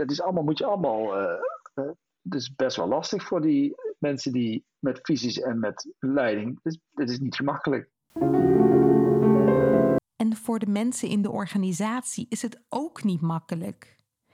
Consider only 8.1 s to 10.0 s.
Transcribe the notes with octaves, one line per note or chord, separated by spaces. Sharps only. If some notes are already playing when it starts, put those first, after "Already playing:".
E4
C#3 F4
F#4
F3
G4
A3 F#4
C#3 F4
F#4
A3
C#3
A3 G4
C#5
A3
C5
C#3 B4
F3 E5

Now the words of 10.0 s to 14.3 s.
En voor de mensen in de organisatie is het ook niet makkelijk.